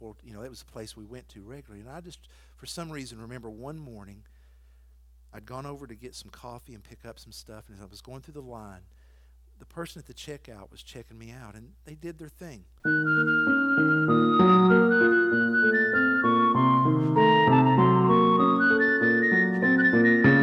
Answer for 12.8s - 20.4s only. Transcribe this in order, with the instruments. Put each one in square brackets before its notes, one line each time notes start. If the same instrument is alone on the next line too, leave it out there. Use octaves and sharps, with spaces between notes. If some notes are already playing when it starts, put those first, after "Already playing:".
[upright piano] D#3 [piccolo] F#6
[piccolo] F6
[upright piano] A#3
[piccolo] F6
[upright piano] C#4
D#3
[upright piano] A#2 [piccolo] D#6
[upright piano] F#3
[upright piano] A#3 [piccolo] F6
[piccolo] F#6
[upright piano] F4
[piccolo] F#6
[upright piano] A#2 [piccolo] F#6
[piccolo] F#6
[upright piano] A3
[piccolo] A6
[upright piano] C4 [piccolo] F6
[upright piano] A#2 [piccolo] C#6
[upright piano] C3 [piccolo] C6
[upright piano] D#3
[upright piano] A3 [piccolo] A#5
[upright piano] C3 [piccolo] A5
[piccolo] A#5
[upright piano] F#3 [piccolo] C6
[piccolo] C6
[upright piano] A#3 [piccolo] C#6
[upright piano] C#4 [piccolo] D#6
[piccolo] F#6
[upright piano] A4
[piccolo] A6
[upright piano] A#2 [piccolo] A6
[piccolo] A#6
[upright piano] F#3
[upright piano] C4 [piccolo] A6
[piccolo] F#6
A6
[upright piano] A#2
[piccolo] A#6
[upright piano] C#3 [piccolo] A6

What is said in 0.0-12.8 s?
You know, that was the place we went to regularly. And I just, for some reason, remember one morning, I'd gone over to get some coffee and pick up some stuff. And as I was going through the line, the person at the checkout was checking me out, and they did their thing.